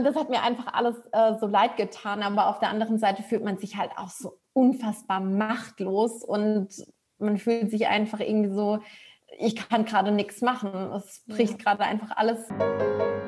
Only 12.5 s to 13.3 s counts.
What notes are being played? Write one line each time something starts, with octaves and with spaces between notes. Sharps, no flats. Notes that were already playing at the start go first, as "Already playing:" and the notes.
Already playing: G#1 G2 G3
A#4 C#5
G#4 C5
A#4 C#5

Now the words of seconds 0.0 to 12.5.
das hat mir einfach alles äh, so leid getan. Aber auf der anderen Seite fühlt man sich halt auch so unfassbar machtlos und man fühlt sich einfach irgendwie so, ich kann gerade nichts machen. Es bricht gerade einfach alles